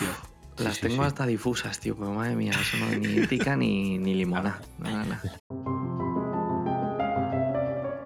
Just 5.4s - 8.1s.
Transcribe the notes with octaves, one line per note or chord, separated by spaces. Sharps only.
C3
C3 C6
F3
C3 B5
G#3
F3 A5
C3
G#3 G5
G#3
C#4 F5
C3
C3 E5
C#4
D5
C#4
D5
C#4 C#5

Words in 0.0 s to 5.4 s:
Uf, las sí, tengo sí. hasta difusas, tío, pero madre mía, eso no es ni ética ni, ni limona. Nada, nada.